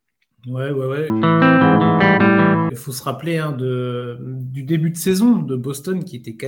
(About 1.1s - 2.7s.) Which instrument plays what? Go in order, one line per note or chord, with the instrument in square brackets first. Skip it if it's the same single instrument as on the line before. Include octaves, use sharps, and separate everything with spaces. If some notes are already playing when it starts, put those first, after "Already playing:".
Already playing: [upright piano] A2
[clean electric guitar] E3
C4
[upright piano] G#2 [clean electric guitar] E3
[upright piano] A2
[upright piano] G#2 [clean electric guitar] E3
[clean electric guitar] G3
[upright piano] A2 [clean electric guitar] G3
[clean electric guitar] E3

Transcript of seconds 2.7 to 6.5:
Il faut se rappeler hein, de, du début de saison de Boston qui était quand